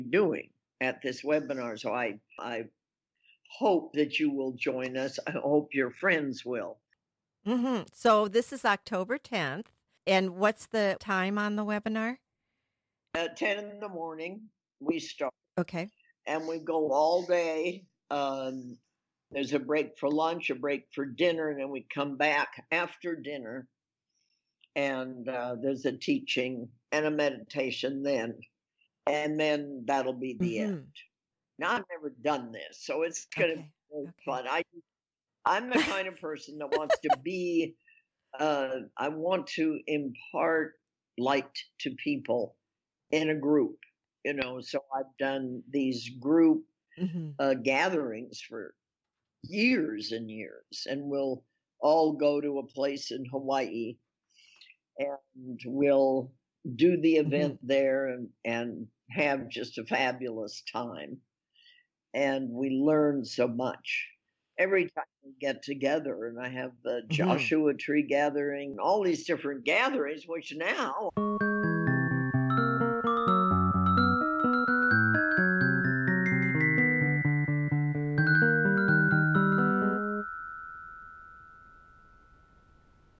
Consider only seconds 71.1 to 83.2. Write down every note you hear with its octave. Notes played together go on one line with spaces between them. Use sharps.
G#3 C#6
G#3 G6
E3 G#6
C3 A6
C3
C3
E6
A#3 F6
A#3
A#3 D6
D#6
F#3 E6
F#2
F#2
E6
B3 F6
D#4
B3 E6
F6
B3 F#6
F#6
A2 G6
D#4 G#6
G6
F#3 G#6
C3 G6
C3 A6
F#3 A#6
C7
C3
C7
D#3
B6
B3 B6
D3
D3
D3
D3
D3
D#3 G6
F#6
G6
A#3
G3
F6
D#3 F#6
D#3 F6
G3 E6
F6
B3 E6
G#3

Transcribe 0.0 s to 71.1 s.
doing at this webinar. So I, I hope that you will join us. I hope your friends will. Mm-hmm. So this is October 10th. And what's the time on the webinar? At 10 in the morning, we start. Okay. And we go all day um, there's a break for lunch, a break for dinner, and then we come back after dinner. And uh, there's a teaching and a meditation then. And then that'll be the mm-hmm. end. Now, I've never done this, so it's going to okay. be okay. fun. I, I'm the kind of person that wants to be, uh, I want to impart light to people in a group, you know. So I've done these group mm-hmm. uh, gatherings for years and years, and we'll all go to a place in Hawaii, and we'll do the mm-hmm. event mm-hmm. there and, and have just a fabulous time. And we learn so much every time we get together and I have the mm-hmm. Joshua tree gathering, all these different gatherings, which now